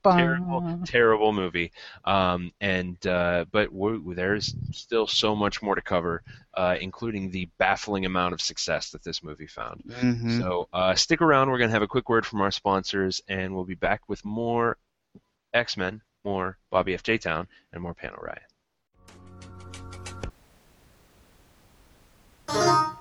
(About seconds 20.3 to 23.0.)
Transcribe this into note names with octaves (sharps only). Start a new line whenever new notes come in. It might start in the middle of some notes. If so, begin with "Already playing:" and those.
D4
G#3
F4
D#4